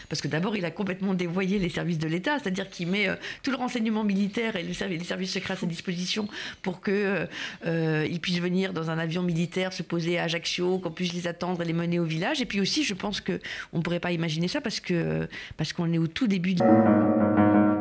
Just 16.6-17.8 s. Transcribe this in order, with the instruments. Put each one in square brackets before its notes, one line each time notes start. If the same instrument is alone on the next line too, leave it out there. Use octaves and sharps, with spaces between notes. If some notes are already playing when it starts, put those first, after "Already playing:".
Already playing: [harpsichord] B1 A#2 F#3 A3 C#4
[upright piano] A2
G#2
G#2
G#2
G#2
G#2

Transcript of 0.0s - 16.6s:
Parce que d'abord, il a complètement dévoyé les services de l'État, c'est-à-dire qu'il met euh, tout le renseignement militaire et les services secrets à sa disposition pour que euh, euh, puissent venir dans un avion militaire, se poser à Ajaccio, qu'on puisse les attendre et les mener au village. Et puis aussi, je pense que on ne pourrait pas imaginer ça parce que parce qu'on est au tout début de